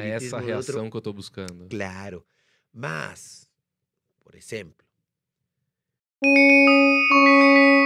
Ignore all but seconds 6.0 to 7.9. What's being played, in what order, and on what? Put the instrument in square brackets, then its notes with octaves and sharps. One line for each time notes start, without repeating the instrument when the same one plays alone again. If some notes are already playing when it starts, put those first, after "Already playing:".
[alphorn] C#4 [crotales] D#7
[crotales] C#7
D#7
D#6
[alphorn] C#4 [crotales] C#6
[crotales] B6
C#7
B6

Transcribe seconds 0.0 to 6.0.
é essa a reação outro. que eu tô buscando. Claro. Mas, por exemplo,